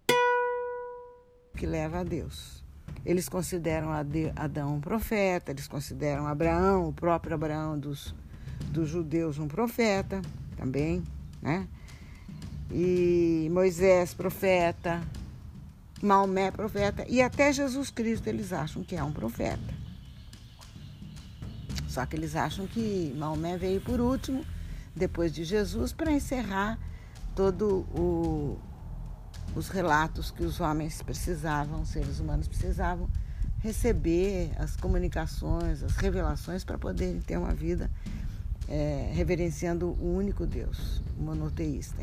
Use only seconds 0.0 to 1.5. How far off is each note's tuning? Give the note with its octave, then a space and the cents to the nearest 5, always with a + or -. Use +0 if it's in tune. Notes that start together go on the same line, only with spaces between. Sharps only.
B4 -15